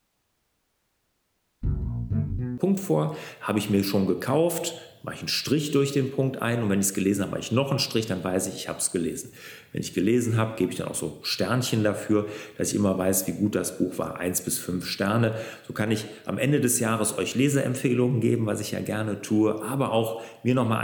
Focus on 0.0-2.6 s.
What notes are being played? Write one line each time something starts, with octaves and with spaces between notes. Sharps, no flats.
G1 C#2 F#2
A#1
G2 D3 D#3 A3
E1 F#2
B2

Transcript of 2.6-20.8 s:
Punkt vor. Habe ich mir schon gekauft, mache ich einen Strich durch den Punkt ein und wenn ich es gelesen habe, mache ich noch einen Strich, dann weiß ich, ich habe es gelesen. Wenn ich gelesen habe, gebe ich dann auch so Sternchen dafür, dass ich immer weiß, wie gut das Buch war. Eins bis fünf Sterne. So kann ich am Ende des Jahres euch Leseempfehlungen geben, was ich ja gerne tue, aber auch mir nochmal